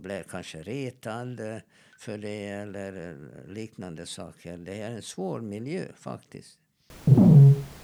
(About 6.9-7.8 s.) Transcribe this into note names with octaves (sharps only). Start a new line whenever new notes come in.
A#2
F#3
C#3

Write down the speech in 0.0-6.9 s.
blir kanske retad för det eller liknande saker. Det är en svår miljö faktiskt.